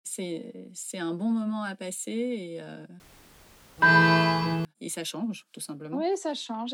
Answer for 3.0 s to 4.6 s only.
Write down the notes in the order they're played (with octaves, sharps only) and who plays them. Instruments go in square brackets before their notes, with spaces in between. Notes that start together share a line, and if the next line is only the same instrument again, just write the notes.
[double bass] E3 [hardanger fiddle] A3 G#4 [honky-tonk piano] B5 [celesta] G6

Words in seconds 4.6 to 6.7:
et, ça change, tout simplement. Oui, ça change.